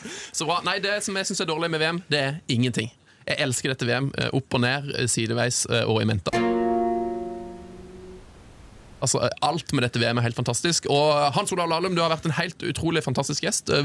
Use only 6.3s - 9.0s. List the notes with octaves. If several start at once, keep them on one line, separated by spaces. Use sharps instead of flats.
F#3 A#3 F4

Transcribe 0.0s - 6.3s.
Så bra. Nei, det som jeg syns er dårlig med VM, det er ingenting. Jeg elsker dette VM. eh, Opp og ned, eh, sideveis eh, og i mente.